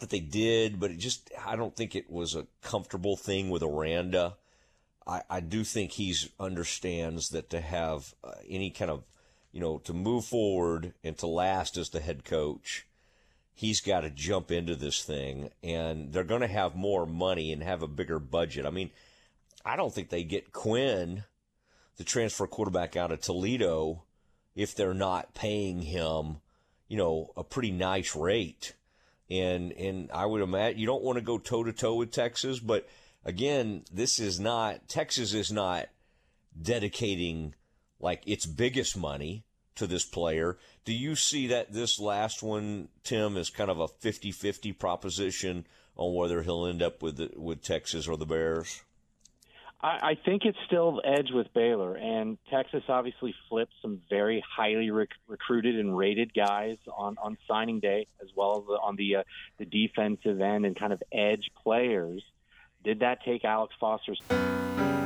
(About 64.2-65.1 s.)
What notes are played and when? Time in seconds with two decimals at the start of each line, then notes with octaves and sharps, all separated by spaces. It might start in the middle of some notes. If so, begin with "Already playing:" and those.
64.30 F#2 B3
64.77 C#3 G3